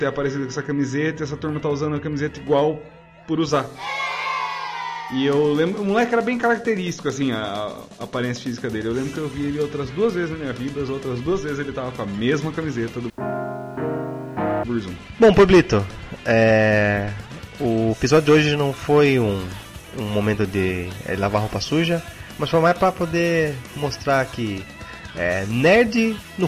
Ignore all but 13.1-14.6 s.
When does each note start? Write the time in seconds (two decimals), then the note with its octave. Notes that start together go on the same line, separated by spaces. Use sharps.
13.18 C3 G#3 F4
13.77 C3 D#3 A#3
14.37 G#2 F3 A#3 D#4